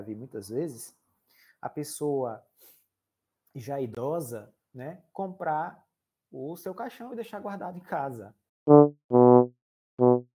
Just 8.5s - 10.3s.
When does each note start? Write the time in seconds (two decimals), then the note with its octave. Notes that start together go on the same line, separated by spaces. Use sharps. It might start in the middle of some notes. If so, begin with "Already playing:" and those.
8.68 D3
9.12 B2
10.00 B2